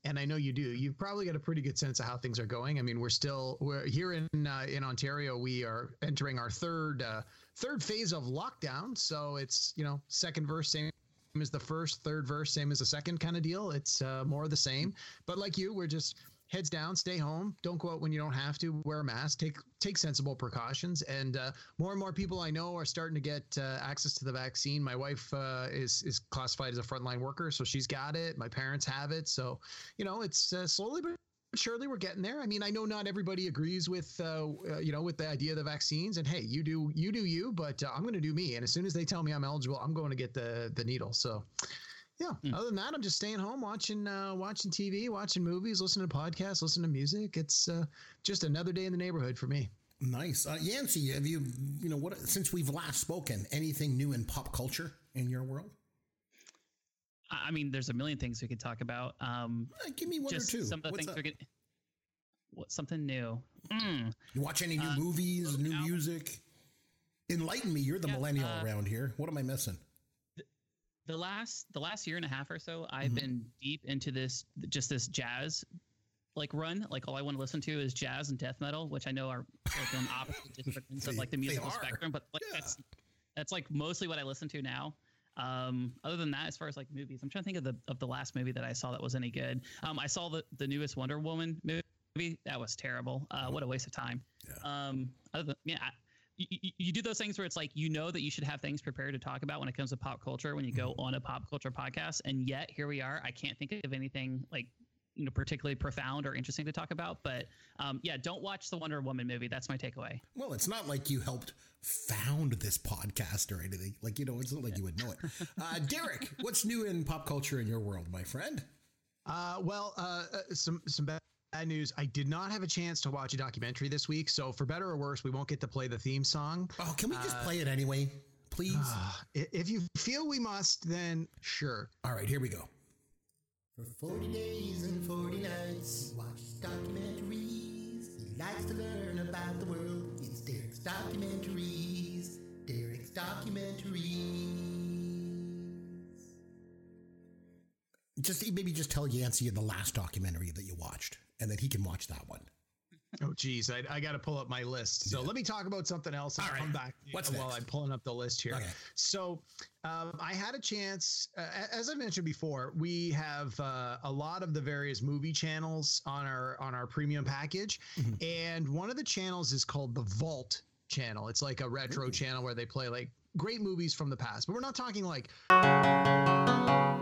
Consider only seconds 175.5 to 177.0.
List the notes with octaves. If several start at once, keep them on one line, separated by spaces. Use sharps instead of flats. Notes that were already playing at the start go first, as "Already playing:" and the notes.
Already playing: F#3 F#4
C#3
C#3
C#3
F#3
B3
C#3